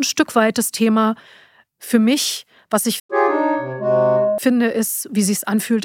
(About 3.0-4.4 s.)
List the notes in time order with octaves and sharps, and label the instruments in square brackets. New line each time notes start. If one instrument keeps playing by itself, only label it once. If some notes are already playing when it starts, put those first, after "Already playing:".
[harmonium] F4 G4 G#4 [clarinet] C#5
[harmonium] D4 D#4
C3
[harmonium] C3 F#4 [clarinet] G#3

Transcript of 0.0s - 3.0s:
ein Stück weit das Thema für mich, was ich